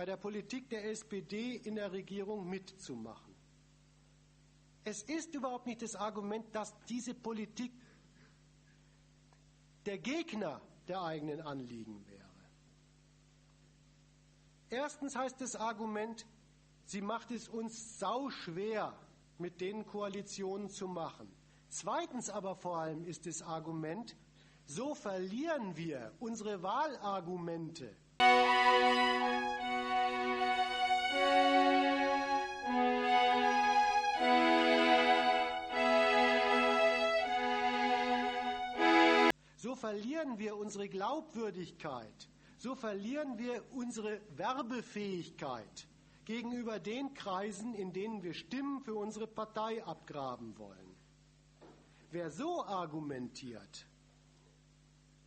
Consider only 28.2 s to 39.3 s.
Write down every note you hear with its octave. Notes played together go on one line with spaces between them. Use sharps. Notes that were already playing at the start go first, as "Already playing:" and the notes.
Already playing: B3 F#4 F#5
B5
B5
G#5
B3 F#4 F#5
F#5
C#4 F#4
G#5
B3 G#4
F#5
G#5
B3 E4 G#4 F#5
B3 G#4 E5
E5
B3 G#4 F#5
B3 E4 G#4 F#5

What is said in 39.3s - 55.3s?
so verlieren wir unsere Glaubwürdigkeit, so verlieren wir unsere Werbefähigkeit gegenüber den Kreisen, in denen wir Stimmen für unsere Partei abgraben wollen. Wer so argumentiert,